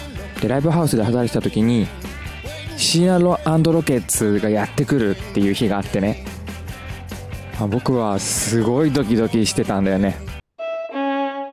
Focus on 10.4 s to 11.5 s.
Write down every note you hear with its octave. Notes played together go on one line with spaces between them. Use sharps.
E5
C#4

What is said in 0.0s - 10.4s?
でライブハウスで働いてた時にシーアロロケッツがやってくるっていう日があってね、まあ、僕はすごいドキドキしてたんだよね。